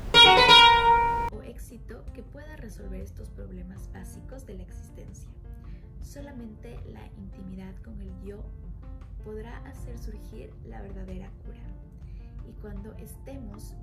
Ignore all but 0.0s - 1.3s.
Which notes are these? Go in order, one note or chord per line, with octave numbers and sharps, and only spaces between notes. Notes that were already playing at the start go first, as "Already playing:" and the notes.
A#4
F#4
B4
A#4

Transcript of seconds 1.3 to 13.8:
o éxito que pueda resolver estos problemas básicos de la existencia. solamente la intimidad con el yo podrá hacer surgir la verdadera cura. Y cuando estemos